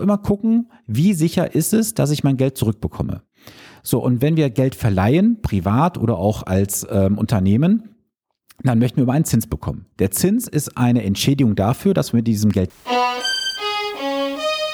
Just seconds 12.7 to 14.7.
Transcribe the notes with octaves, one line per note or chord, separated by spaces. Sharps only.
B3
G6
G#4
C#4
D#5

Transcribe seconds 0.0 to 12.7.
immer gucken, wie sicher ist es, dass ich mein Geld zurückbekomme. So, und wenn wir Geld verleihen, privat oder auch als ähm, Unternehmen, dann möchten wir über einen Zins bekommen. Der Zins ist eine Entschädigung dafür, dass wir mit diesem Geld